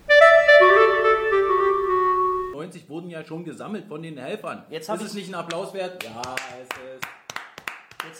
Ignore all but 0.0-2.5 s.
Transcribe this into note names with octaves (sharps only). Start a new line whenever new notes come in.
D5
E5
D5
F#4
G4
A4
A4
G4
F#4
G4
F#4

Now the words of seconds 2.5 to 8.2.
wurden ja schon gesammelt von den Helfern. Jetzt ist es ich- nicht ein Applaus wert? Ja, es ist. Jetzt